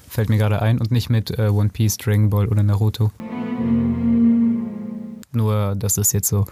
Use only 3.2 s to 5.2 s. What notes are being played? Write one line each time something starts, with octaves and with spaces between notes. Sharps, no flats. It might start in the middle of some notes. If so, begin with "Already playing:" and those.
Already playing: A#2 F3 A3
B3
F2 C3 F3 A#3
A#3
A2 F3 G#3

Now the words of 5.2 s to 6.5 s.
Nur, das ist jetzt so.